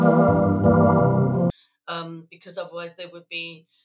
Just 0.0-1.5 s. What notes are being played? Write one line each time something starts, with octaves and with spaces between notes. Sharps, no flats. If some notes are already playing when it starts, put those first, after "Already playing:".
Already playing: E3 G3 A#3
G2
E3 G3 A#3
C3
F3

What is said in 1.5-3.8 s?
um, because otherwise there would be